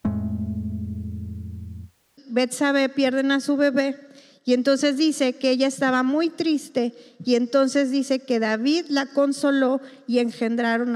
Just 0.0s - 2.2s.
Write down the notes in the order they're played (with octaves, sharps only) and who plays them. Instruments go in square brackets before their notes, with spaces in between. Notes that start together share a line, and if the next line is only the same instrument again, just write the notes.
[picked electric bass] F2 A2 G#3 A3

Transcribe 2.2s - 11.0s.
Betsabé pierden a su bebé y entonces dice que ella estaba muy triste y entonces dice que David la consoló y engendraron